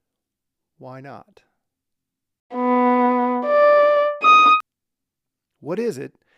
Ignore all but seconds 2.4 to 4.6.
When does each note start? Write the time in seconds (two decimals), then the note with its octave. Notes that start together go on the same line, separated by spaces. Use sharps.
2.55 B3
3.46 D5
4.22 D#6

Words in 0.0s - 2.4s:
why not?